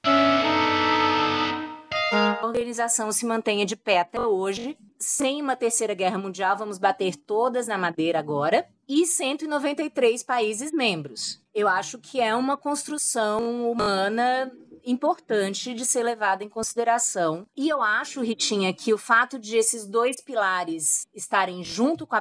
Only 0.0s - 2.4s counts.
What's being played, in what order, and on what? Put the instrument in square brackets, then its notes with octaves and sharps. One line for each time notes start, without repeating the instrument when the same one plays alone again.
[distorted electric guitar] B3 D4 [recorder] C#4 [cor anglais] E5
[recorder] D#4 [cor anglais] A4
[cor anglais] D#5 [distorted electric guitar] F5
[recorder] G#3 [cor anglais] A#4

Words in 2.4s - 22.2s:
organização se mantenha de pé até hoje. Sem uma terceira guerra mundial, vamos bater todas na madeira agora, e 193 países membros. Eu acho que é uma construção humana importante de ser levada em consideração. E eu acho, Ritinha, que o fato de esses dois pilares estarem junto com a